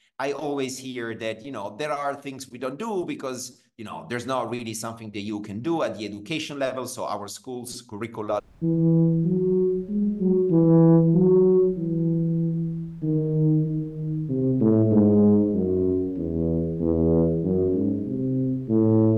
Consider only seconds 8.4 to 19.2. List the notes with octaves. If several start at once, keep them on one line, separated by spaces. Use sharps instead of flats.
E3
F#3
G#3
F#3
E3
F#3
E3
D#3
D#3
C3
A2
G#2
F#2
E2
E2
F#2
G#2
C3
A2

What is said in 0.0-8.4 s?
I always hear that, you know, there are things we don't do because, you know, there's not really something that you can do at the education level. So our schools curricula